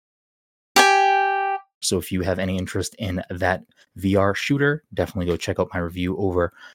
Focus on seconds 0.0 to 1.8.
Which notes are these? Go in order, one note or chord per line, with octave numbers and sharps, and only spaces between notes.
G4 G5 G#5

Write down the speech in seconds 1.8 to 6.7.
So if you have any interest in that VR shooter, definitely go check out my review over